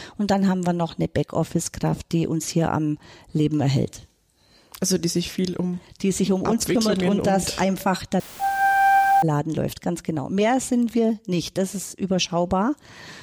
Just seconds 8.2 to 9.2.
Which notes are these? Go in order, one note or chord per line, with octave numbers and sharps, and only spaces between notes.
G5